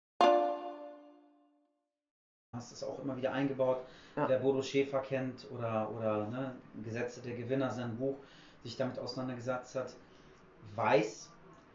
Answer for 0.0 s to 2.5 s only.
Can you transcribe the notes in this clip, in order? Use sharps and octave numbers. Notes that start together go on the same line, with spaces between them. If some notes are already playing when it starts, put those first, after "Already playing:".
D4 F4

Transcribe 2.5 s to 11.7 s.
hast du es auch immer wieder eingebaut. Ja. Wer Bodo Schäfer kennt oder, oder ne, Gesetze der Gewinner, sein Buch, sich damit auseinandergesetzt hat, weiß,